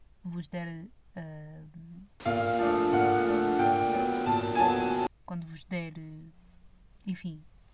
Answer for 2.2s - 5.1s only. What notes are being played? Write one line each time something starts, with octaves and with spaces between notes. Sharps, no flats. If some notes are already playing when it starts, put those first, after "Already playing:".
A#2 F5
F3 A3 D4
A#2 F#5
F3 A3 D4
A#2 G5
F#3 B3
A#2 A5
G#5
F#3 B3 A5